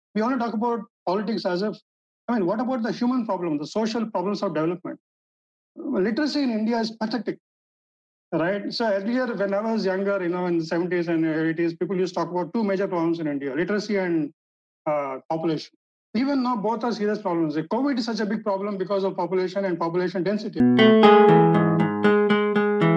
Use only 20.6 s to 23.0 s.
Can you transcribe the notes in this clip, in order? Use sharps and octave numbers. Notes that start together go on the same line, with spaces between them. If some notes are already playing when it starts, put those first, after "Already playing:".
Already playing: B2
A3
G#3 G#4
E3
G#2
G#2
G#3
G#3
G#3
E3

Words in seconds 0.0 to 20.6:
we only talk about politics as if, I mean, what about the human problem, the social problems of development? Literacy in India is pathetic right? So earlier, when I was younger, you know, in the 70s and 80s, people used to talk about two major problems in India, literacy and uh, population. Even now, both are serious problems. COVID is such a big problem because of population and population density.